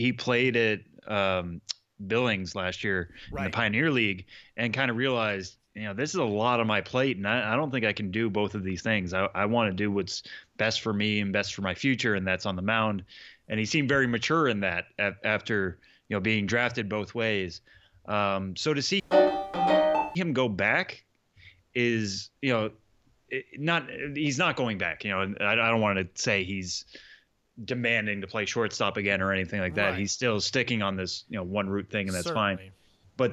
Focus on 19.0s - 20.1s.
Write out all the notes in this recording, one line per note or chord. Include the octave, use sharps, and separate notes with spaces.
D4 D#4 F#4 G4 D5
G4
F3 G4
F#3 D#4 G4 D#5
A5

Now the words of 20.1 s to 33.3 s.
him go back is you know not he's not going back. You know, I, I don't want to say he's demanding to play shortstop again or anything like that. Right. He's still sticking on this, you know, one route thing, and that's fine. But